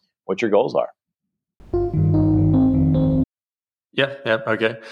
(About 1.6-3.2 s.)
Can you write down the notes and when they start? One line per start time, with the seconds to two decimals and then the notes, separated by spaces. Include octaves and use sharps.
1.73 G1 F4
1.94 G2 D#3
2.13 G1 D#4
2.34 G2 D#3
2.54 G1 C4
2.74 F2 D#3
2.94 G1 C4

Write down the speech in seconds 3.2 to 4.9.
Yeah, yeah, okay.